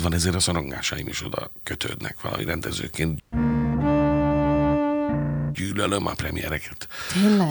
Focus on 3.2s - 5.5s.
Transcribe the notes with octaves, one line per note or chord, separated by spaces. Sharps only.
C#2 D3 A#3
D4
D3 A#3